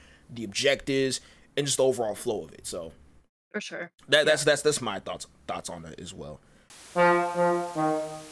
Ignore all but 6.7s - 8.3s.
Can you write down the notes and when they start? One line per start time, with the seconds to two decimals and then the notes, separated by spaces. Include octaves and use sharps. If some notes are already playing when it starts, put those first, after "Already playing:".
6.96 F3
7.36 F3
7.76 D#3